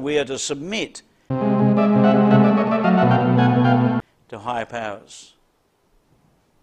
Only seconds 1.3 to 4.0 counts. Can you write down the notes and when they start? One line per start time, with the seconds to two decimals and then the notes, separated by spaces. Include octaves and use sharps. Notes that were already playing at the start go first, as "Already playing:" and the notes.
Already playing: C3
1.41 G#3
1.59 G#3
1.77 G#3 D5 E5
1.95 C3
2.04 E5 F#5
2.13 G#3
2.31 A3 E5 F#5
2.44 D5 E5
2.48 A3
2.57 C#5 D#5
2.67 A3 D5 E5
2.84 F#3 D#5 F5
2.98 E5 F#5
3.02 B2
3.11 F5 G5
3.21 B2
3.37 A3 F#5 G#5
3.56 B2
3.64 F5 G5
3.74 A3